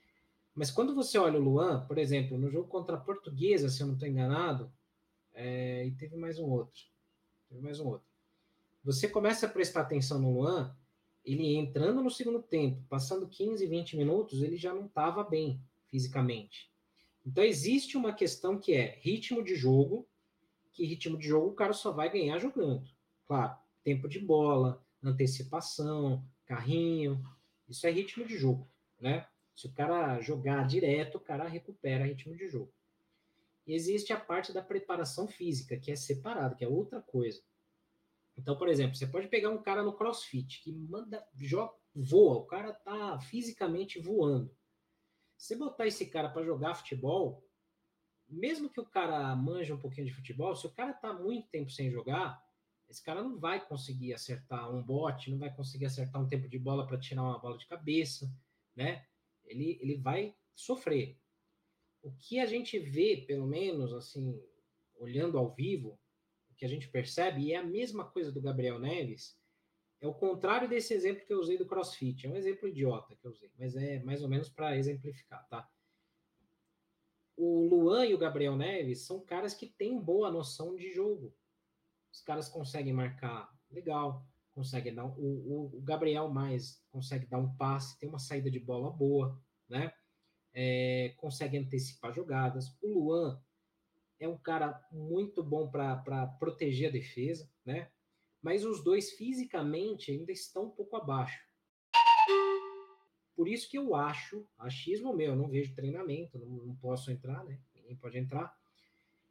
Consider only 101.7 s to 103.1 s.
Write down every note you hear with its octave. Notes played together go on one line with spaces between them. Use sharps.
A#5
A#5
A5
G4